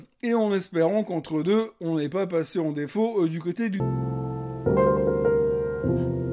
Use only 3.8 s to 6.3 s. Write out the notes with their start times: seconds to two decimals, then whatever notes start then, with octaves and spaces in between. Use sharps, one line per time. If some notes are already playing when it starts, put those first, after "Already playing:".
Already playing: C2 C3 F3 A3 A4
4.66 D2 D3 G3 A#4
4.77 C5
4.86 A#4
4.97 C5
5.07 A#4
5.25 A#4
5.84 E2 C3 F3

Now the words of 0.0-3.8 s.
et en espérant qu'entre deux, on n'est pas passé en défaut euh, du côté du